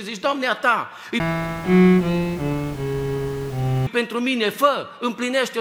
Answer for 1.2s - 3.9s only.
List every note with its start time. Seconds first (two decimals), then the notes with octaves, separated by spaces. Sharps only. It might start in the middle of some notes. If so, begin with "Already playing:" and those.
Already playing: E3
1.65 F#3
2.03 F3
2.41 D3
2.78 C#3
3.54 C3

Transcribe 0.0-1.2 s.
zici, Doamne, a Ta, e